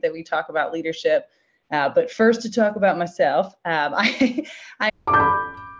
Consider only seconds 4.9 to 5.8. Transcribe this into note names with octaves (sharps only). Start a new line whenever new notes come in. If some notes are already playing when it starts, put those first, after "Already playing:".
D6
G6
B5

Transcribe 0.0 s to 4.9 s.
that we talk about leadership uh, but first, to talk about myself, um, I, I